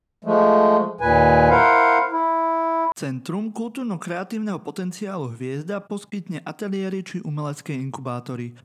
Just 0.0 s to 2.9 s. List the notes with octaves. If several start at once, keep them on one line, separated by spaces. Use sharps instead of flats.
F3 G#3 A3
D#2 A#2 B4 G#5
E4 A#4 C5 F5 F#5
E4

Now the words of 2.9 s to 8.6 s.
Centrum kultúrno-kreatívneho potenciálu Hviezda poskytne ateliéry či umelecké inkubátory.